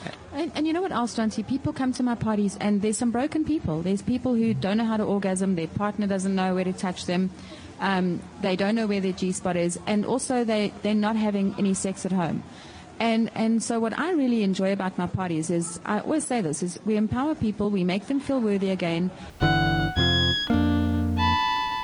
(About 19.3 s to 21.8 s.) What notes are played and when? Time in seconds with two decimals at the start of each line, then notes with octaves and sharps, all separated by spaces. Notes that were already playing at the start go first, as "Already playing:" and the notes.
19.41 G1 D3 E3 F#5
19.97 F2 C3 F3 G#6
20.50 F2 A#3 D4
21.18 A5 B5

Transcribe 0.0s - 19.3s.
And, and you know what else, Dante? People come to my parties and there's some broken people. There's people who don't know how to orgasm. Their partner doesn't know where to touch them. Um, they don't know where their G spot is. And also they, they're not having any sex at home. And, and so what I really enjoy about my parties is, I always say this, is we empower people, we make them feel worthy again,